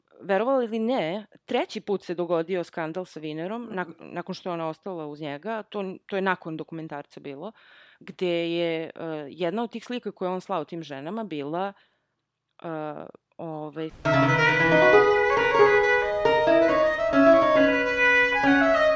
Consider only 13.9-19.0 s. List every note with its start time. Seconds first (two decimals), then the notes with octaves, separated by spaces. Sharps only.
14.05 D#3 E5
14.13 C#3
14.22 D#3 B4
14.37 A#4
14.46 D#3 B4
14.60 E3
14.72 D#4
14.82 F#4
14.93 G#4
15.30 C#5
15.37 A#4 B4
15.51 A#4 C#5
15.59 G#4
15.66 B4
15.81 B4
16.02 D#5
16.25 A#4
16.47 E4
16.60 B4
16.68 D#4 C#5
16.83 D#5
16.98 E5
17.12 C#4 E5
17.26 E4
17.33 C#5
17.42 D#4
17.55 C#4 B4
17.71 B4
17.84 B4
18.34 G#5
18.43 C#4 F#5
18.61 E5
18.75 D#5